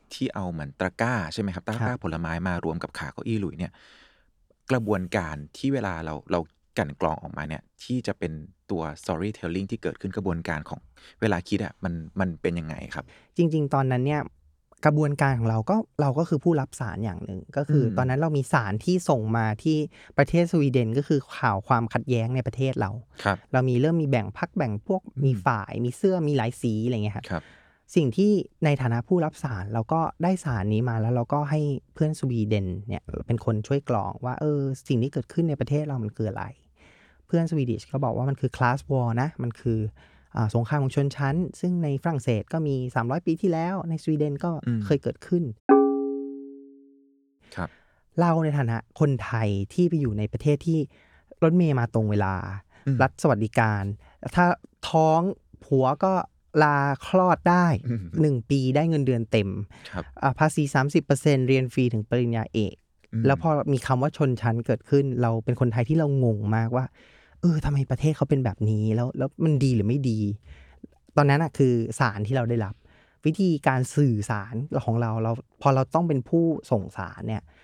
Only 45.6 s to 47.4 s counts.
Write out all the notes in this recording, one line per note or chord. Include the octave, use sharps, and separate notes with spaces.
C#4 G#4